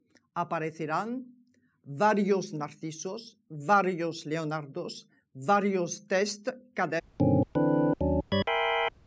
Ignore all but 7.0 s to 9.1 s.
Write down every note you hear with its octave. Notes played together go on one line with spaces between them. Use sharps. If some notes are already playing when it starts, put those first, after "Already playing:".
G2 B2 D3 D#3 C4 C#4
D3 E3 C4 D4 B4
D#2 F#3 C#4 D4
G2 G3 C#5 D5 B5 G#6
A#4 E5 G5 G#5 B5 C6